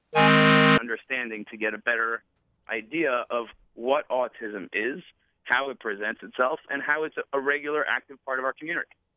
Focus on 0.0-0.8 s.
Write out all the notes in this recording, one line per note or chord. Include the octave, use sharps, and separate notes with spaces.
D#3 G#3 C4 G#5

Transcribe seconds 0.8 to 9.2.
understanding to get a better idea of what autism is, how it presents itself, and how it's a regular, active part of our community.